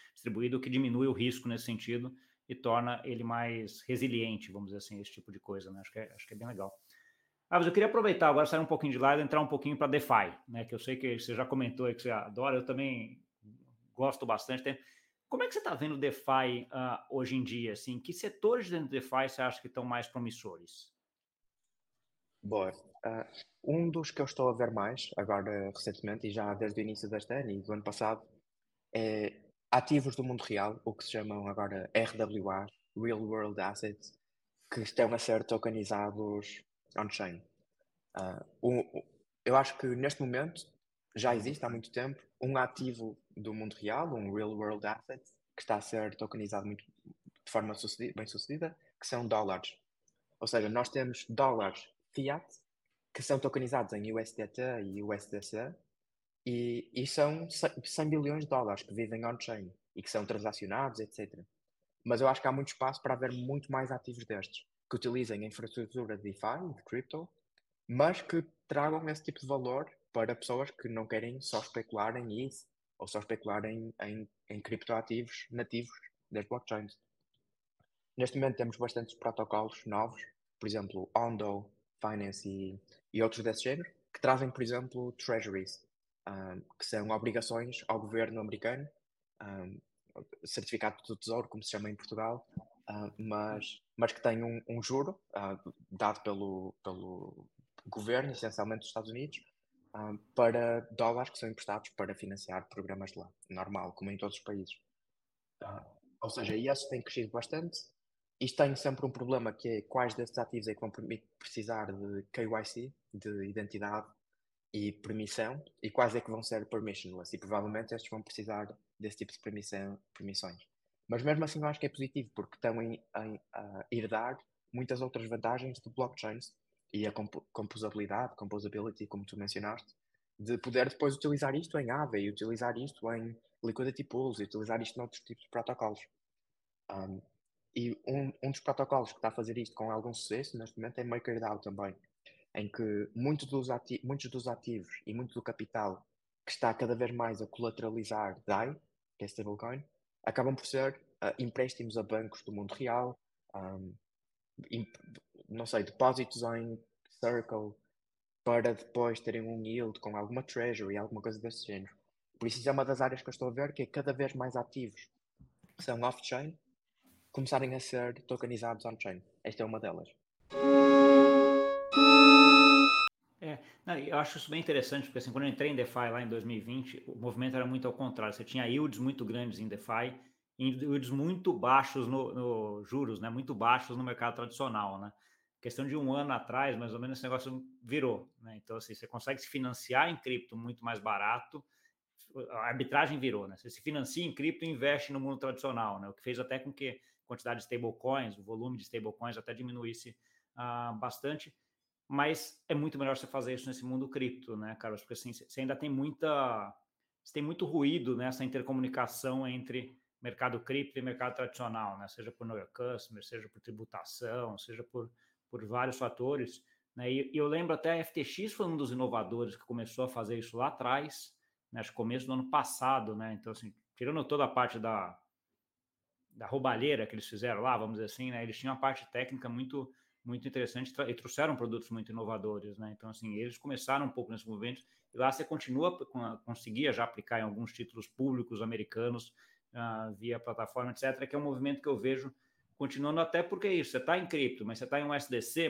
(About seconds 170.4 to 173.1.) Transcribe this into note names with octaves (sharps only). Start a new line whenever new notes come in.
C#4 G#4 C#5
C#4 D4 A4 D#6 E6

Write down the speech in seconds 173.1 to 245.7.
É, não, eu acho isso bem interessante, porque assim, quando eu entrei em DeFi lá em 2020, o movimento era muito ao contrário. Você tinha yields muito grandes em DeFi yields muito baixos no, no, juros, né? Muito baixos no mercado tradicional, né? Questão de um ano atrás, mais ou menos, esse negócio virou, né? Então, assim, você consegue se financiar em cripto muito mais barato, a arbitragem virou, né? Você se financia em cripto e investe no mundo tradicional, né? O que fez até com que quantidade de stablecoins, o volume de stablecoins até diminuísse uh, bastante, mas é muito melhor você fazer isso nesse mundo cripto, né, Carlos? Porque assim, você ainda tem muita. Você tem muito ruído nessa intercomunicação entre mercado cripto e mercado tradicional, né? Seja por know customer, seja por tributação, seja por, por vários fatores. Né? E, e eu lembro até a FTX foi um dos inovadores que começou a fazer isso lá atrás, né? acho que começo do ano passado, né? Então, assim, tirando toda a parte da, da roubalheira que eles fizeram lá, vamos dizer assim, né? Eles tinham uma parte técnica muito muito interessante e trouxeram produtos muito inovadores, né? Então, assim, eles começaram um pouco nesse movimento e lá você continua, conseguia já aplicar em alguns títulos públicos americanos uh, via plataforma, etc., que é um movimento que eu vejo continuando até porque é isso, você está em cripto, mas você está em um SDC,